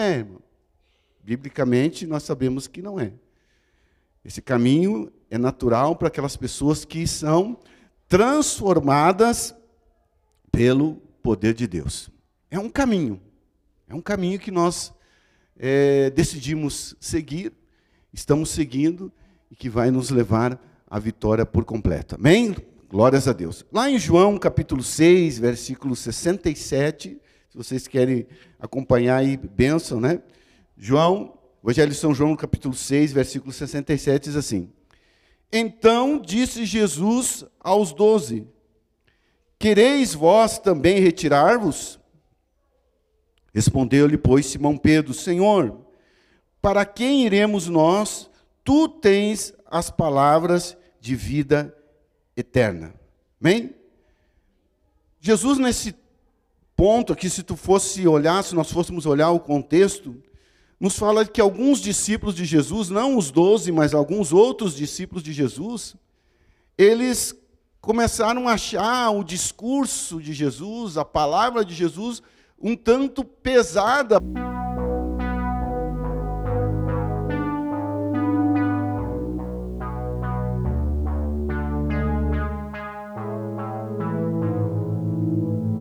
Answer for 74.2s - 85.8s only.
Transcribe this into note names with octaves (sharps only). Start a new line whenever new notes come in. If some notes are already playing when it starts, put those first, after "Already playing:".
Already playing: B1
B3
B1
B3
G#1
G#1
G#2
G#2
D4
G#2
B3
B3
B1
B1
B2
B2
D2
D2
D3
G#3
G#3
G#3
A2
A2
E3
G#2